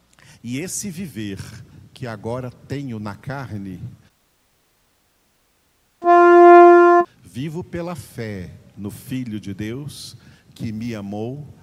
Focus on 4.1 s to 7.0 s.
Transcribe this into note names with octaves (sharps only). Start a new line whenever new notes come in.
F4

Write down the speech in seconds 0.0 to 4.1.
E esse viver que agora tenho na carne,